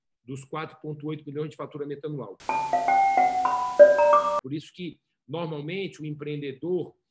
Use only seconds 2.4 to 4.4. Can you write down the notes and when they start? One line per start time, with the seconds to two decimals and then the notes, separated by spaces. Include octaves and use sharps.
2.49 A5
2.73 F5
2.88 G5
3.17 F#5
3.45 B5
3.79 D5
3.98 A#5
4.13 D6